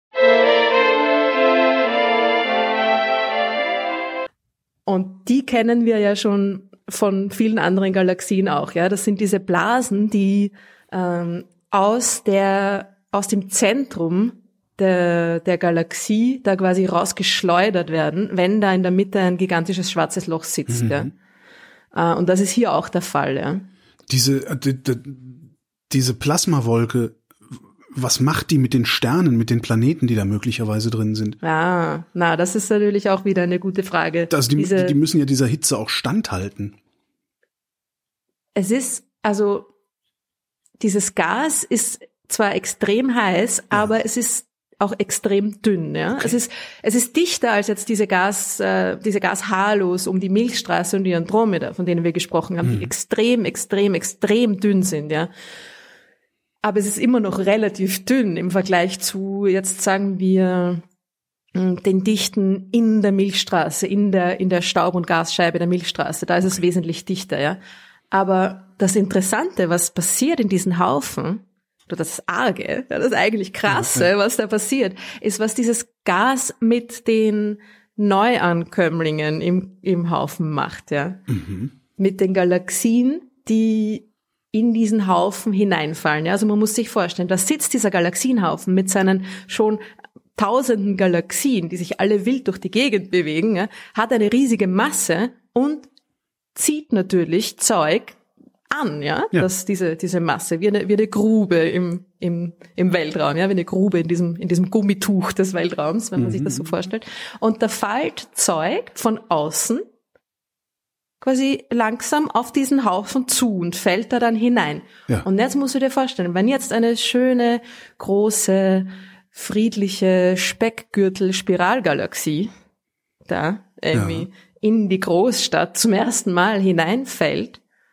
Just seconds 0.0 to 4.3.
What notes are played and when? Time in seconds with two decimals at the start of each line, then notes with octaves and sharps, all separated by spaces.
0.16 A#3 E4 A4 C5 E5
0.44 A#4 D5
0.73 D4 A4 C5
1.02 C5 E5
1.30 C4 F4 A4
1.88 A#3 E4 A4 D5 F5
2.45 A3 C4 G4
2.74 E5 G5
3.03 A3 C4 G4
3.31 D5 F5
3.60 C4 E4 G4
3.89 C5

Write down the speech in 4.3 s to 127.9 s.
Und die kennen wir ja schon von vielen anderen Galaxien auch, ja. Das sind diese Blasen, die ähm, aus der aus dem Zentrum der, der Galaxie da quasi rausgeschleudert werden, wenn da in der Mitte ein gigantisches schwarzes Loch sitzt, ja. Äh, und das ist hier auch der Fall, ja. Diese, äh, die, die, diese Plasmawolke, was macht die mit den Sternen, mit den Planeten, die da möglicherweise drin sind? Ah, na, das ist natürlich auch wieder eine gute Frage. Also die, Diese- die müssen ja dieser Hitze auch standhalten. Es ist, also, dieses Gas ist zwar extrem heiß, aber es ist auch extrem dünn, ja. Es ist, es ist dichter als jetzt diese Gas, äh, diese Gashalos um die Milchstraße und die Andromeda, von denen wir gesprochen haben, die extrem, extrem, extrem dünn sind, ja. Aber es ist immer noch relativ dünn im Vergleich zu, jetzt sagen wir, mh, den Dichten in der Milchstraße, in der, in der Staub- und Gasscheibe der Milchstraße. Da ist es wesentlich dichter, ja. Aber das Interessante, was passiert in diesen Haufen, oder das Arge, das eigentlich Krasse, was da passiert, ist, was dieses Gas mit den Neuankömmlingen im, im Haufen macht, ja. Mit den Galaxien, die in diesen Haufen hineinfallen. Ja, also man muss sich vorstellen, da sitzt dieser Galaxienhaufen mit seinen schon tausenden Galaxien, die sich alle wild durch die Gegend bewegen, ja, hat eine riesige Masse und zieht natürlich Zeug an, ja, Ja. dass diese, diese Masse, wie eine, wie eine Grube im, im, im Weltraum, ja, wie eine Grube in diesem, in diesem Gummituch des Weltraums, wenn man sich das so vorstellt. Und da fällt Zeug von außen quasi langsam auf diesen Haufen zu und fällt da dann hinein. Ja. Und jetzt musst du dir vorstellen, wenn jetzt eine schöne, große, friedliche Speckgürtel-Spiralgalaxie da irgendwie in die Großstadt zum ersten Mal hineinfällt,